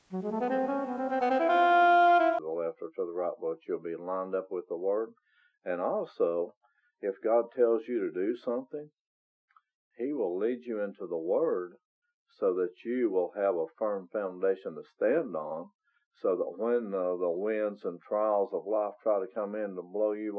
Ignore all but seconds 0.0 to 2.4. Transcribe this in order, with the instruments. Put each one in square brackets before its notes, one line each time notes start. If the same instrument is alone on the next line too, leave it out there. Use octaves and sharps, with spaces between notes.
[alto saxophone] F#3
G#3
A3
B3
C4
C#4
B3
C4
C4
B3
C4
E4
F4
E4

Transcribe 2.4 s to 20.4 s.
the left or to the right, but you'll be lined up with the Word. And also, if God tells you to do something, He will lead you into the Word so that you will have a firm foundation to stand on, so that when uh, the winds and trials of life try to come in to blow you